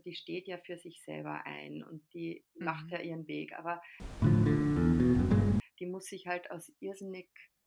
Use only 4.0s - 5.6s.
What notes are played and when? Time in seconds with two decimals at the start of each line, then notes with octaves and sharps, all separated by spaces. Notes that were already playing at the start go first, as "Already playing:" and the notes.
4.22 A2 D3 F3
4.46 D3
4.76 E2
5.00 B2
5.15 F#1 F#2
5.30 G#1 G2 A#2 G#3